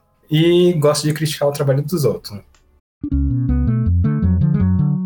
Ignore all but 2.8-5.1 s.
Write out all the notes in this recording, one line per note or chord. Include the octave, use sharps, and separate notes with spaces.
D4
C#2 C#4
B2
C#2 B3
B2 A3
F2
D3 A3
F2 F#3
D3 F3
G#3
F#2 F#3
D3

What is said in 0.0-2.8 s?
e gosto de criticar o trabalho dos outros.